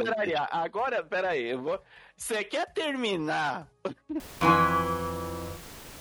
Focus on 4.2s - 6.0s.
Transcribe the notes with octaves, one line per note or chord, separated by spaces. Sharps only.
F2 E3 G#5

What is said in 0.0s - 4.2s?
peraí, agora, peraí, eu vou... Você quer terminar